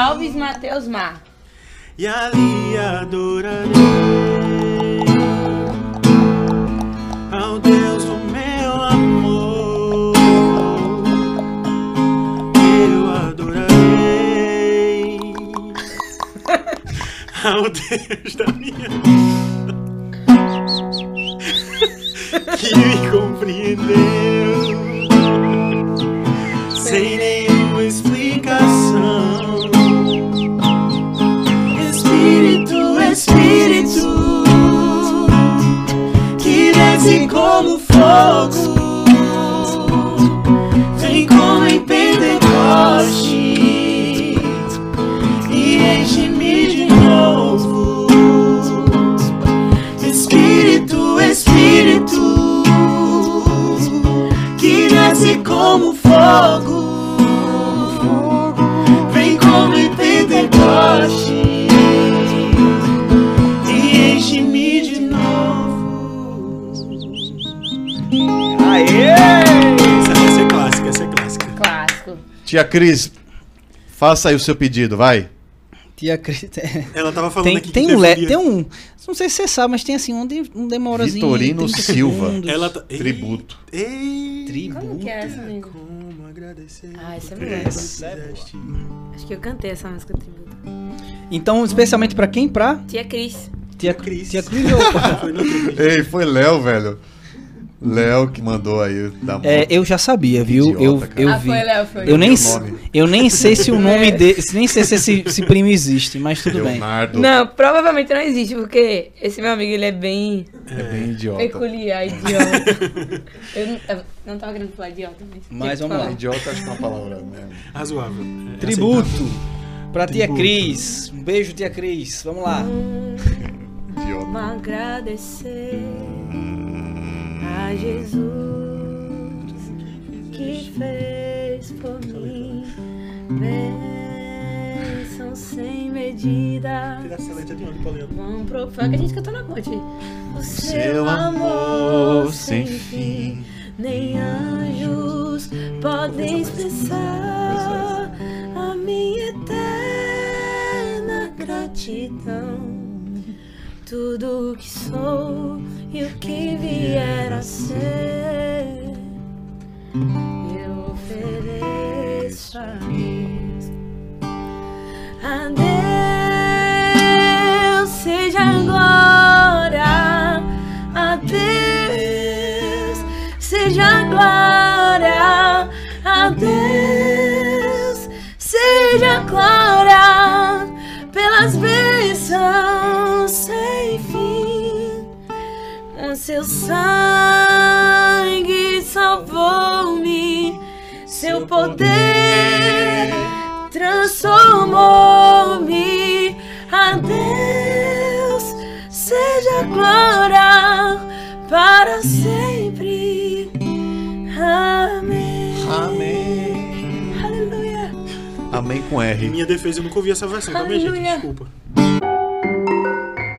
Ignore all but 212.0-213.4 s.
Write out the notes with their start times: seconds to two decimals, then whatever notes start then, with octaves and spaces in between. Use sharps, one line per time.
212.01 G4 F#5 G#5
212.43 G3 C7
212.67 F4 A#5
212.85 C5
213.17 C7 C#7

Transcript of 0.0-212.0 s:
Alves Mateus Mar. e ali adorarei ao Deus do meu amor. Eu adorarei ao Deus da minha que me compreendeu sem nenhuma desce como fogo, vem como em Pentecoste e enche-me de novo. Espírito, Espírito, que desce como fogo, vem como em Pentecoste Tia Cris, faça aí o seu pedido, vai. Tia Cris. Ela tava falando Tem, aqui tem que um, le, tem um. Não sei se você sabe, mas tem assim um, de- um demorazinho. Vitorino 30 Silva. segundos. Ela tá... Ei, Tributo. Ei, Tributo. Como que é essa, amigo? como agradecer. Ah, essa é o que boa. fizeste. Acho que eu cantei essa música tributo. Então, especialmente pra quem? Pra Tia Cris. Tia Cris. Tia Cris no outro Ei, foi Léo, velho. Léo que mandou aí da. É, eu já sabia, viu? Idiota, eu, cara. eu ah, vi. foi, Léo, foi. Eu nem, eu nem sei se o nome dele. Nem sei se esse, esse primo existe, mas tudo bem. Leonardo. Não, provavelmente não existe, porque esse meu amigo, ele é bem É bem idiota. peculiar, idiota. eu não, eu não tava querendo falar idiota, mas... Mas vamos lá. falar. Idiota acho que é uma palavra mesmo. Razoável. É, Tributo pra tia Tributo. Cris. Um beijo, tia Cris. Vamos lá. Idiota. Vamos agradecer a Jesus que fez por mim bênção sem medida. A que a gente cantou na ponte. O Seu amor sem fim. nem anjos podem expressar a minha eterna gratidão. Tudo o que sou e o que vier a ser, eu ofereço a Deus. A Deus seja glória, a Deus seja glória, a Deus seja glória seu sangue salvou-me, seu poder transformou-me. A Deus seja a glória para sempre. Amém. Amém. Aleluia. também com Em R. minha defesa, eu nunca ouvi essa versão, minha gente? Desculpa.